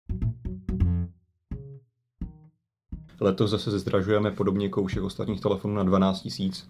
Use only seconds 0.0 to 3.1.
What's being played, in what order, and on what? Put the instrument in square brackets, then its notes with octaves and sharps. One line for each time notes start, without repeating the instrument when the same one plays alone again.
[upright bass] F#2
A2
F#2
F#2
F2
C#3
D#3
D#3